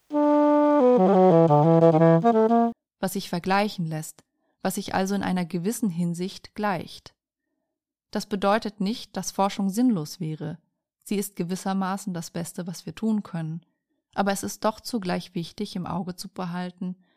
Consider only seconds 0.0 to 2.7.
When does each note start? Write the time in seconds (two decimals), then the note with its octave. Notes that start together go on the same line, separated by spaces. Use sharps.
0.13 D4
0.80 B3
0.98 F#3
1.07 G3
1.14 F#3
1.31 E3
1.48 D3
1.64 E3
1.81 E3
1.92 D#3
1.98 E3
2.23 A#3
2.32 A3
2.49 A#3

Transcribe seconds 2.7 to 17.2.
was sich vergleichen lässt, was sich also in einer gewissen Hinsicht gleicht. Das bedeutet nicht, dass Forschung sinnlos wäre. Sie ist gewissermaßen das Beste, was wir tun können. Aber es ist doch zugleich wichtig, im Auge zu behalten,